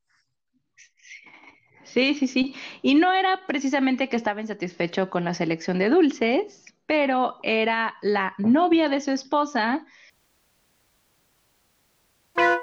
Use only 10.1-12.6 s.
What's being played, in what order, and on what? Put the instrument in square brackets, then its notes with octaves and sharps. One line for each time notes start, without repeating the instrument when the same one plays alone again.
[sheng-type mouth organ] F4 [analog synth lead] B4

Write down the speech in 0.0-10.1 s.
Sí, sí, sí. Y no era precisamente que estaba insatisfecho con la selección de dulces, pero era la novia de su esposa